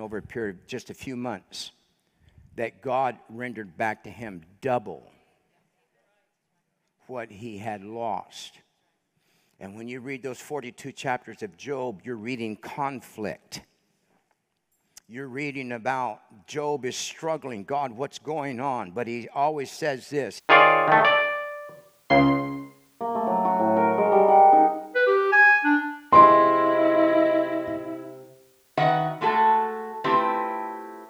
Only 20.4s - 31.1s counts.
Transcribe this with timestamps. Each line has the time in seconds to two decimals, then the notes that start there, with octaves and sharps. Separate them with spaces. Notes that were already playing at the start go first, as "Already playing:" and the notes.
20.49 D#3 F4 G#4 C#5 D5
20.88 D#3 A3
21.05 D5
22.10 C#2 C#3 C6 C7
23.01 A#3
23.15 A3
23.27 F#3
23.45 F#4
23.60 A2
23.77 A#4
23.98 G#3
24.12 G3
24.28 F#5
24.53 D#4
24.95 B4
25.07 G4
25.32 G#5
25.64 D4
26.12 C3 G#3 E4 D#5 C6 D6
28.77 D#3 F#4 B4 E5 F#5
29.21 G#3 A3 F#4 A4
30.04 A3 C4 E4 F4 G4 B4